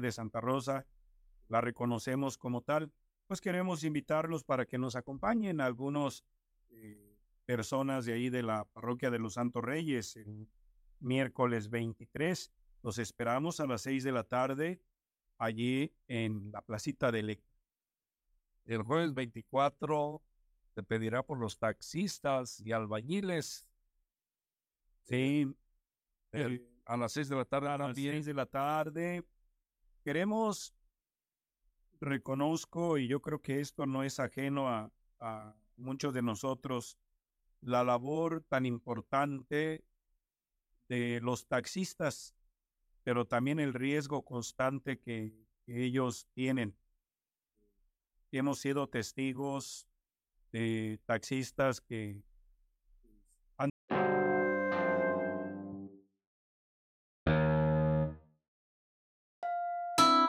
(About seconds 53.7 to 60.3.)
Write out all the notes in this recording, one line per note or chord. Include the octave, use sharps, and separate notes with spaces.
C#2 G2 B2 D3 F#3 F#4 C5
F#2 F3 C4 D4
D#2
F5
C4 D4 E4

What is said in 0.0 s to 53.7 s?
de Santa Rosa, la reconocemos como tal, pues queremos invitarlos para que nos acompañen algunos eh, personas de ahí de la parroquia de los Santos Reyes el miércoles 23. Los esperamos a las seis de la tarde allí en la placita de Electra. El jueves 24 se pedirá por los taxistas y albañiles. Sí, El- a las seis de la tarde a las también. seis de la tarde. Queremos, reconozco, y yo creo que esto no es ajeno a, a muchos de nosotros, la labor tan importante de los taxistas, pero también el riesgo constante que, que ellos tienen. Hemos sido testigos de taxistas que han